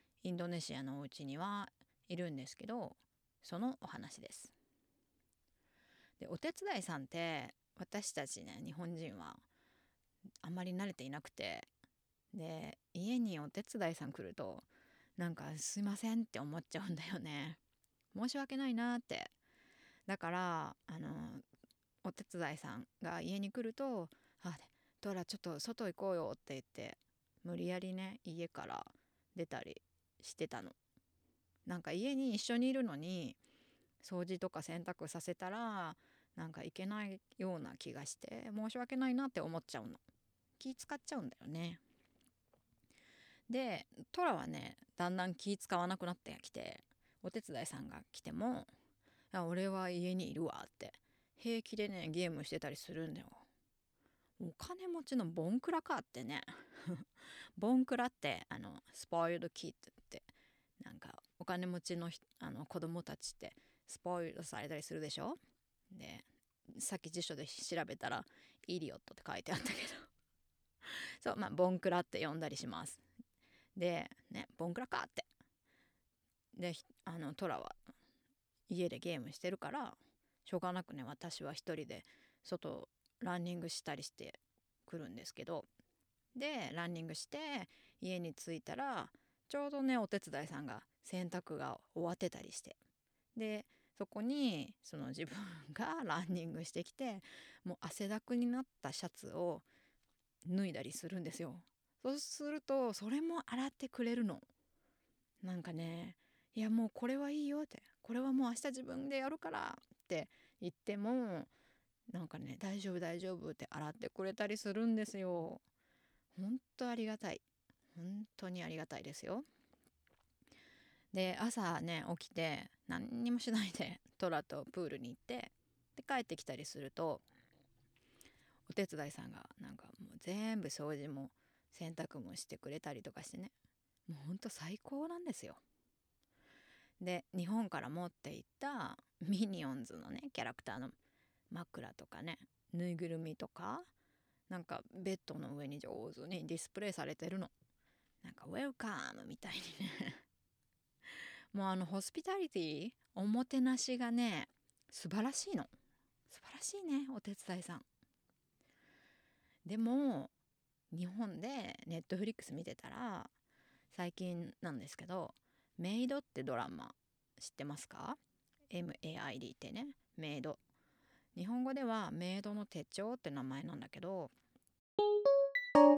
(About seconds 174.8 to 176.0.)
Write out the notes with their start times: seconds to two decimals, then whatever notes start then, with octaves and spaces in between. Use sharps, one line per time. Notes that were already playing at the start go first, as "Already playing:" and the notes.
174.99 G#4
175.25 C#5
175.55 B6
175.75 D4 C#5 D5 G#5 A#5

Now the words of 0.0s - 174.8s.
インドネシアのお家にはいるんですけどそのお話です。でお手伝いさんって私たちね日本人はあんまり慣れていなくてで家にお手伝いさん来るとなんかすいませんって思っちゃうんだよね申し訳ないなってだからあのお手伝いさんが家に来ると「あトラちょっと外行こうよ」って言って無理やりね家から出たりしてたの。なんか家に一緒にいるのに掃除とか洗濯させたらなんかいけないような気がして申し訳ないなって思っちゃうの。気使っちゃうんだよね。でトラはねだんだん気使わなくなってきてお手伝いさんが来ても「俺は家にいるわ」って平気でねゲームしてたりするんだよ。お金持ちのボンクラかってね。ボンクラってあのスポイルドキッドってなんかお金持ちのあの子供たちってスポイルドされたりするでしょ？でさっき辞書で調べたら「イリオット」って書いてあったけど。そうまあボンクラって呼んだりします。でねボンクラかって。であのトラは家でゲームしてるからしょうがなくね私は一人で外ランニングしたりしてくるんですけどでランニングして家に着いたらちょうどねお手伝いさんが洗濯が終わってたりしてでそこにその自分が ランニングしてきてもう汗だくになったシャツを脱いだりするんですよ。そうするとそれも洗ってくれるの。なんかねいやもうこれはいいよってこれはもう明日自分でやるからって言ってもなんかね大丈夫大丈夫って洗ってくれたりするんですよ。ほんとありがたい。本当にありがたいですよで朝ね起きて何にもしないで トラとプールに行ってで帰ってきたりするとお手伝いさんがなんかもう全部掃除も洗濯もしてくれたりとかしてねもうほんと最高なんですよ。で日本から持っていったミニオンズのねキャラクターの枕とかねぬいぐるみとかなんかベッドの上に上手にディスプレイされてるの。なんかウェルカムみたいにね。もうあのホスピタリティおもてなしがね素晴らしいの。素晴らしいねお手伝いさん。でも日本でネットフリックス見てたら最近なんですけど「メイド」ってドラマ知ってますか ?MAID ってねメイド。日本語ではメイドの手帳って名前なんだけど